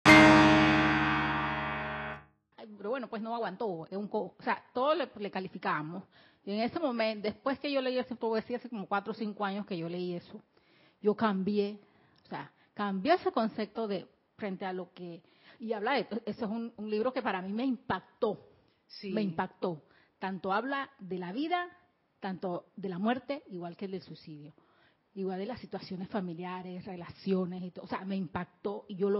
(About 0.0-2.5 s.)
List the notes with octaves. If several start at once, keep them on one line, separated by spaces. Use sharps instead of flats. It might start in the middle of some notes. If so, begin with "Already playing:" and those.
D2 G#2 D#4 C7